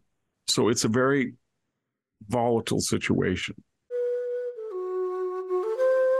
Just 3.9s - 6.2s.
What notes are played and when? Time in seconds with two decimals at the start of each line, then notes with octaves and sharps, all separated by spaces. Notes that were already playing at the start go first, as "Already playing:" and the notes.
Already playing: B4
4.56 A4
4.71 F#4
5.47 F#4
5.63 A4
5.77 C5